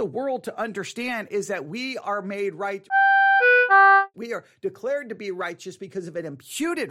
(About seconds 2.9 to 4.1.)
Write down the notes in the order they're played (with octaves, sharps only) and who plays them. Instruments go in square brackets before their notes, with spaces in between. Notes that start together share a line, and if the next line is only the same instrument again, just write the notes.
[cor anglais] G5
B4
G4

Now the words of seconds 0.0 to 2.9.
the world to understand is that we are made right.